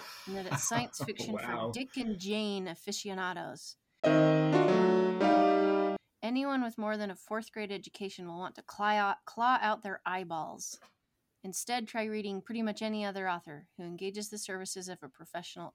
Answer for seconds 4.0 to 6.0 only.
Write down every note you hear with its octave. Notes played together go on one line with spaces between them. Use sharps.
D#3 C4 D#5 E5
D4 F4 F#4
F#3 A3
G3 D#4 G4 F5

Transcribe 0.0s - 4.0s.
and that it's science fiction Wow. for Dick and Jane aficionados.